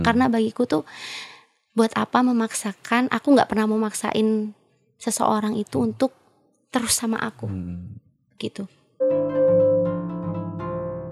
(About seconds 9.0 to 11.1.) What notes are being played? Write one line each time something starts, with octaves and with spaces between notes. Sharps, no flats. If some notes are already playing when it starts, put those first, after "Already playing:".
Already playing: G#3 C4 D4 C5 D5
G#1 E4 E5
C5
D4 D5
G#2 F3
E4
A1 F4
E4
G#2 E3 G#3
E4
C2 F4